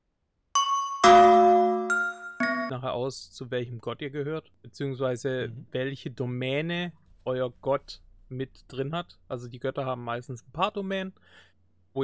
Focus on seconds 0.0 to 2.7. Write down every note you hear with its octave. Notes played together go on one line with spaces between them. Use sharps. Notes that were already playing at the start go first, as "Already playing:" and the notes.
C#6
A3 F#4 F5 D6 E6
F6
B3 A#6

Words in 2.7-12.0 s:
nachher aus, zu welchem Gott ihr gehört, beziehungsweise mhm. welche Domäne euer Gott mit drin hat. Also die Götter haben meistens ein paar Domänen, wo